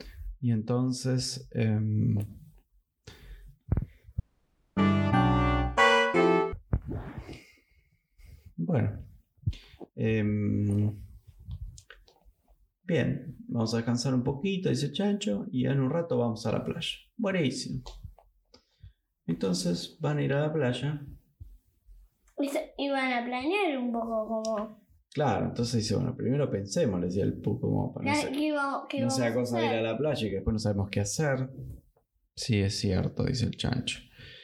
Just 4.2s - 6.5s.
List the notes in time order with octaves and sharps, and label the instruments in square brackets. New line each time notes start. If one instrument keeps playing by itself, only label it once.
[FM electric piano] G2 D3 [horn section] E3 G#3 D4
[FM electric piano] B1 G5 [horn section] C#3 F#3 D4
[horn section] A#3 A#4 B4 [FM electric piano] C#5 G5 B5
[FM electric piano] F3 E4 [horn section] C4 G4 A4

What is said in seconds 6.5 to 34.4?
bueno. Em, bien, vamos a descansar un poquito, dice Chancho, y en un rato vamos a la playa. Buenísimo. Entonces van a ir a la playa. Y Iban a planear un poco como... Claro, entonces dice, bueno, primero pensemos, le decía el pupo, como para no, ¿Qué, ser- qué iba- qué no sea cosa de ir a la playa y que después no sabemos qué hacer. Sí, es cierto, dice el chancho.